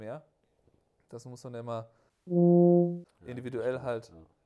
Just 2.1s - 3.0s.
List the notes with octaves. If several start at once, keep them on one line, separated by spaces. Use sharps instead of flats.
F3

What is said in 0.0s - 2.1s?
mehr. Das muss man ja immer